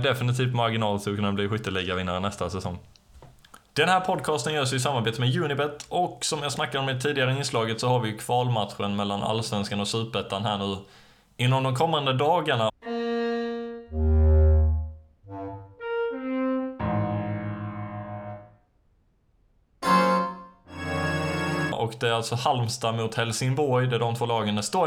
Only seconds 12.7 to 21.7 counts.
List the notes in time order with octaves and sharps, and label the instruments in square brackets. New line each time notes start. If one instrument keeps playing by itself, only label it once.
[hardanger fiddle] A#3
[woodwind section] D#2
G2
[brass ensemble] A#4
C4
[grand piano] A1 G#2
[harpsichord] F#3 F4 [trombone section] A#3 C#4 C5
[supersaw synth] F2 D3 D#3 C#5 G#6 E7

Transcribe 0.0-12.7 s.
definitivt marginal till att kunna bli skytteligavinnare nästa säsong. Den här podcasten görs i samarbete med Unibet och som jag snackade om i tidigare inslaget så har vi ju kvalmatchen mellan Allsvenskan och Superettan här nu inom de kommande dagarna